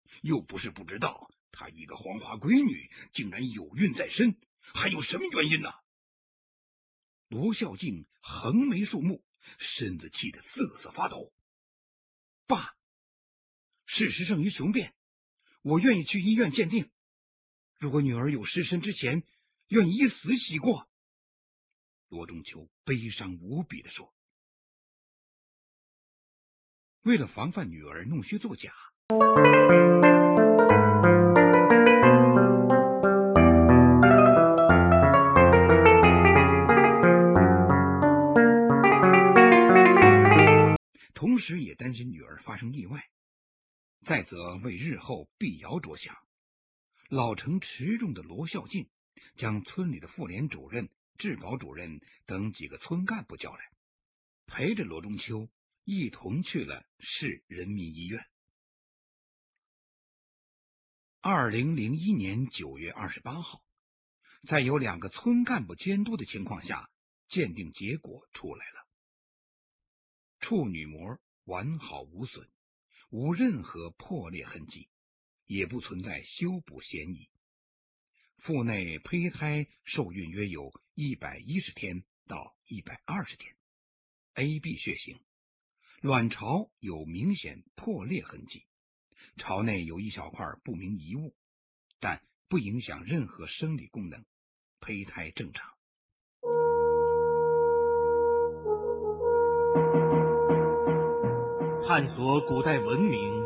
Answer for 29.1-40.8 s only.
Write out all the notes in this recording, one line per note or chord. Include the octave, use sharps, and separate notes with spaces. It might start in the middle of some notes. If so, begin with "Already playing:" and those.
Already playing: A3
C#5
D3 C5
B4
C5
F3
D4 C5
A3
A#4
G#2 B4
F3
D4 A#4
B4
A#3 A#4
B4
B2 C5
G3
C4
G3
E2 D5
B2
G3 F5
E5
D#5
E5
E3
E5
F2 F5
E5
C#3
C#5
F2 C5
A#4
E3 A#4
A4
F2 G#4
G4
C#3 G#4
A#3 G#4
G4
G#4
F3
F#2
C#3
D4
A#3
C#3
G4
G#4
F#3
G4
A#3 F#4
F4
F#3
F#4
F4
G4
G#2 F#4
G4
G#4
D#3 G4
A4